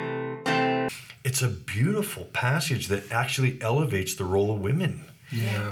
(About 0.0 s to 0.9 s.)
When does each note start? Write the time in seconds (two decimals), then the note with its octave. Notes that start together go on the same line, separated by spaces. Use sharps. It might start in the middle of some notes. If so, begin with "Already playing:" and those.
Already playing: C3 E3 A3
0.46 C3 E3 A3 C4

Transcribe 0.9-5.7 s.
it's a beautiful passage that actually elevates the role of women Yeah.